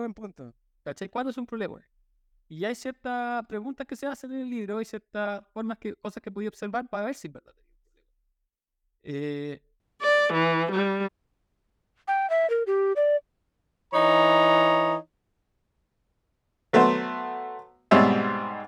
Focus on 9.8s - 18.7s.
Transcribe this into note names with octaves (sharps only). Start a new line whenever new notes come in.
D5
E3
G3
G5
E5
A#4
G4
D5
E3 D#4 C#5 A#5
F#3 A3 B3 F#4 C5
G#2 B2 G3 C4 C#5 E5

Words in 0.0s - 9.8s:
buen punto. ¿Cachai? ¿Cuándo es un problema? Y hay ciertas preguntas que se hacen en el libro, hay ciertas formas que, cosas que podía observar para ver si es verdad tenía un problema. Eh,